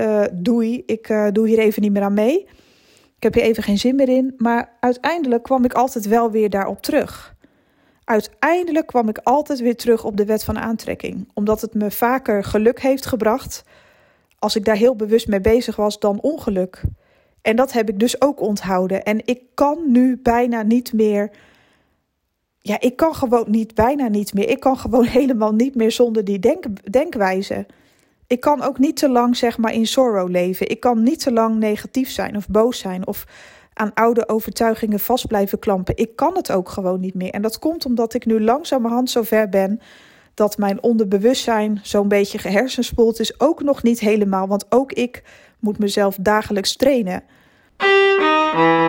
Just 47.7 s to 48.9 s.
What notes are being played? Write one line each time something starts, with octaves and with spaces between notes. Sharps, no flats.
G4
D#4
E3